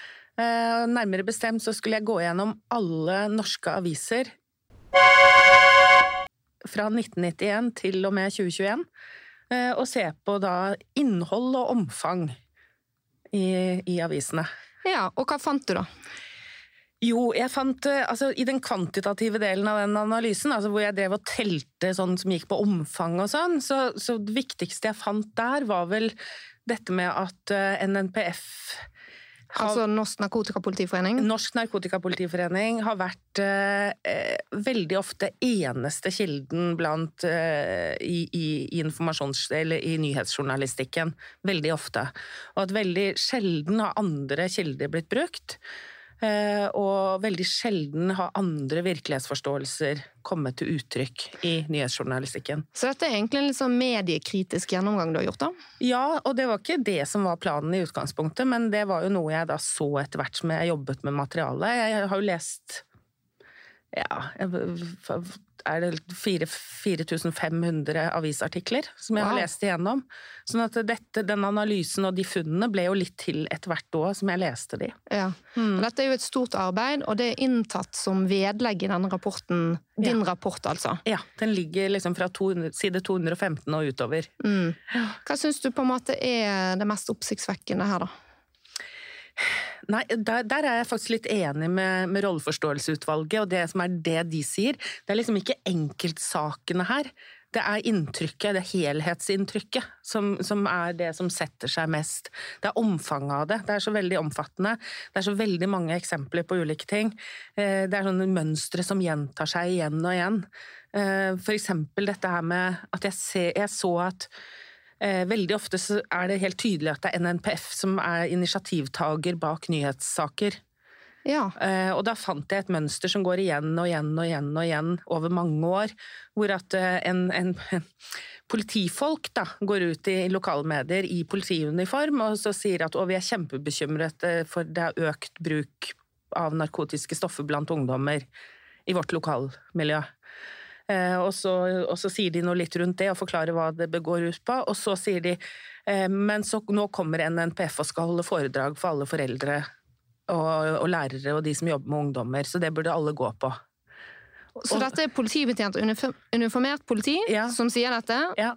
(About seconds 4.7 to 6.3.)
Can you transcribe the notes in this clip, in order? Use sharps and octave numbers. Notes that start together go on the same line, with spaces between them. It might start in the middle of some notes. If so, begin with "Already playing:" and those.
C#5 F#5 C6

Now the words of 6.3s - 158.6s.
fra 1991 til og med 2021, eh, og se på da innhold og omfang i, i avisene. Ja, og hva fant du da? Jo, jeg fant eh, altså, I den kvantitative delen av den analysen, altså hvor jeg drev og telte sånn som gikk på omfang og sånn, så, så det viktigste jeg fant der, var vel dette med at eh, NNPF Altså Norsk Narkotikapolitiforening? Norsk Narkotikapolitiforening har vært eh, veldig ofte eneste kilden blant eh, i, i, i informasjons- eller i nyhetsjournalistikken. Veldig ofte. Og at veldig sjelden har andre kilder blitt brukt. Eh, og veldig sjelden har andre virkelighetsforståelser kommet til uttrykk i nyhetsjournalistikken. Så dette er egentlig en litt sånn mediekritisk gjennomgang du har gjort, da? Ja, og det var ikke det som var planen i utgangspunktet, men det var jo noe jeg da så etter hvert som jeg jobbet med materialet. Jeg har jo lest ja, er det 4500 avisartikler som jeg har Wow. lest igjennom. Sånn at dette, den analysen og de funnene ble jo litt til etter hvert òg, som jeg leste de. Ja. Og Dette er jo et stort arbeid, og det er inntatt som vedlegg i denne rapporten. Din rapport, altså. Ja, den ligger liksom fra 200, side 215 og utover. Mm. Hva syns du på en måte er det mest oppsiktsvekkende her, da? Nei, der, der er jeg faktisk litt enig med, med rolleforståelsesutvalget, og det som er det de sier. Det er liksom ikke enkeltsakene her. Det er inntrykket, det er helhetsinntrykket, som, som er det som setter seg mest. Det er omfanget av det. Det er så veldig omfattende. Det er så veldig mange eksempler på ulike ting. Eh, Det er sånne mønstre som gjentar seg igjen og igjen. Eh, For eksempel dette her med at jeg, ser, jeg så at veldig ofte så er det helt tydelig at det er NNPF som er initiativtager bak nyhetssaker. Ja. Eh, og da fant jeg et mønster som går igjen og igjen og igjen og igjen over mange år, hvor at eh, en, en politifolk da, går ut i lokalmedier i politiuniform og så sier at vi er kjempebekymret eh, for det er økt bruk av narkotiske stoffer blant ungdommer i vårt lokalmiljø. Eh, og, så, og, så, sier de noe litt rundt det og forklarer hva det går ut på, og så sier de eh, men så, nå kommer NNPF og skal holde foredrag for alle foreldre og, og lærere og de som jobber med ungdommer, så det burde alle gå på. Så dette er politibetjent, uniformert politi, ja. som sier dette, ja.